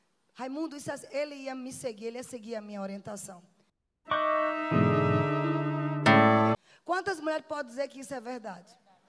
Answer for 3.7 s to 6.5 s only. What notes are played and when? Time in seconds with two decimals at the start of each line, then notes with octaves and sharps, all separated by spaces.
4.11 D#4 D#5 E5 C#6 D6 F#6 G6
4.71 G#2 B2 D3 E3 G#4
5.44 E4
6.06 A2 G#3 C#4 A4 D5 B5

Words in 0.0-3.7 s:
Raimundo, isso, é, ele ia me seguir, ele ia seguir a minha orientação.